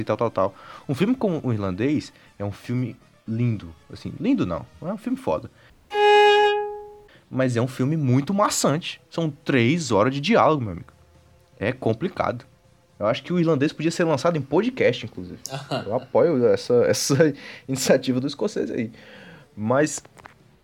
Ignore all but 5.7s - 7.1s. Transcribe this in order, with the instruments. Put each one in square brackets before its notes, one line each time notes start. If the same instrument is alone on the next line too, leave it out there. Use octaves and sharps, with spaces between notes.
[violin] G#4